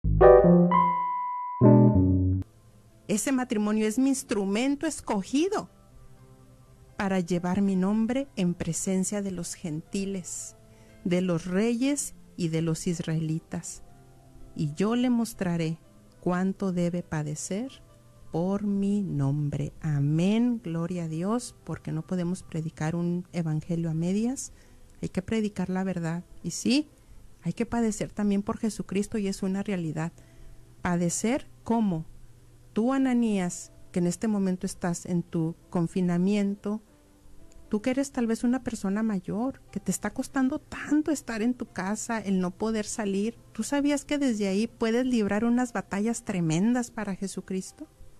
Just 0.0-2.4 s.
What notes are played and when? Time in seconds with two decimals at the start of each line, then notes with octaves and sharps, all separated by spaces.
0.04 G#1
0.21 F#4 G4 B4 D5 D#5 G5
0.44 F3
0.71 B5 C6
1.61 B2 G#3 D4
1.95 F#2